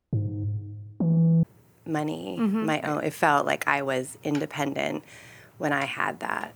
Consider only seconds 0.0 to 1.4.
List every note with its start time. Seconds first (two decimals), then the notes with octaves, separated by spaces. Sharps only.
0.13 G#2
1.00 E3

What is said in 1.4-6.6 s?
money, mm-hmm. my own. It felt like I was independent when I had that.